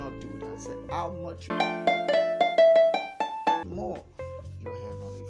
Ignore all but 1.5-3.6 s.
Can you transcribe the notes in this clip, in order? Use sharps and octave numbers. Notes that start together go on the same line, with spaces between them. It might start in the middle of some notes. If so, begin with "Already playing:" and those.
Already playing: F3 A3 D4
G5
F5
D5
E5
F5
E5
E5
G5
A5
E3 A5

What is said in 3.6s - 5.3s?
more your heavenly